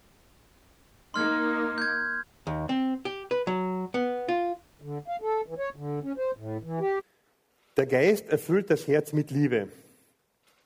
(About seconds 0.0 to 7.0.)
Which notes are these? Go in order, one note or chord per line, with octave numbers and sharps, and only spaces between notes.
A#3 D#4 C6 F6 G#6
G6 G#6
D#2
C4
G4
B4
F#3
B3
F4
D3
F5
A4
E3
C#5
D3
C#4
C5
A2
E3
G4